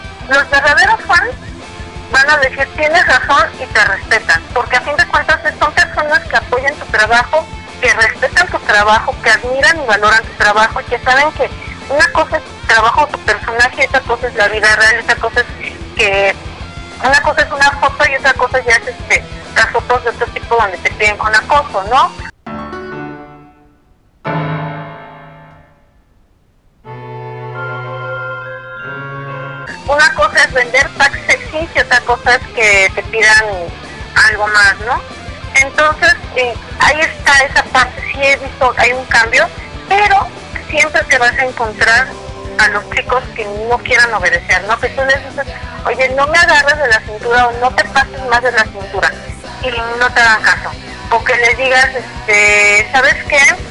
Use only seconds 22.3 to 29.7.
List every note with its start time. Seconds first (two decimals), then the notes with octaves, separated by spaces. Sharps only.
22.46 D2
22.59 C#6
22.73 F#4
22.92 D3
24.25 G#1 D#2 D4 A4 E6
26.85 B2 A4
27.55 C5 F6
28.42 G6 G#6
28.77 A#2 C#3 G6 F7
29.28 C5 E7